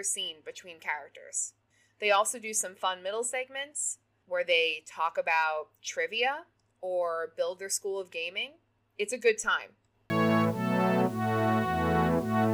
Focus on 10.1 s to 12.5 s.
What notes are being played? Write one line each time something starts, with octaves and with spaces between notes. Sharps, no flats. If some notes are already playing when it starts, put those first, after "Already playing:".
Already playing: A2 E3 A3 C#5
B2 F#3 A3 A4
A2 A3 F#4
E2 E3 A3
A2 A3 F#4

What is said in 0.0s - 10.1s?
seen between characters. They also do some fun middle segments where they talk about trivia or build their school of gaming. It's a good time,